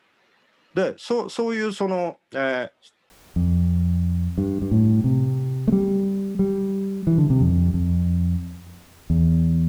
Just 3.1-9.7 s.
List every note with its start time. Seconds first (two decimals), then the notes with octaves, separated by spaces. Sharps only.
3.36 F2
4.38 G2
4.62 G2
4.71 A2
5.04 C3
5.68 A3
5.72 G3
6.39 G3
7.07 E3
7.18 D3
7.30 C3
7.41 F2
7.74 F2
9.10 E2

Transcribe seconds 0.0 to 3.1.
でそそういうその、えー、